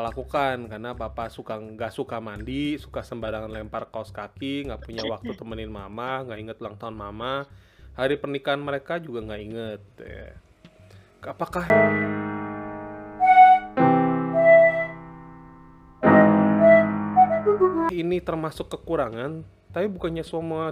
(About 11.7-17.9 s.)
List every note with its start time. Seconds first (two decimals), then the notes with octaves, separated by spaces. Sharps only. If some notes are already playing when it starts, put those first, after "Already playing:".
Already playing: G#2 D#3 A3 D#4 G#4 E5
13.20 F#5
13.77 C3 E3 C4
14.34 E5
16.03 G#1 G#2 E3 G#3 C4 D#5
16.60 E5
17.16 F#5
17.30 E5
17.44 G#4
17.59 F#4
17.73 E4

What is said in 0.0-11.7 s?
lakukan karena papa suka nggak suka mandi, suka sembarangan lempar kaos kaki, nggak punya waktu temenin mama, nggak inget ulang tahun mama, hari pernikahan mereka juga nggak inget. ya. Apakah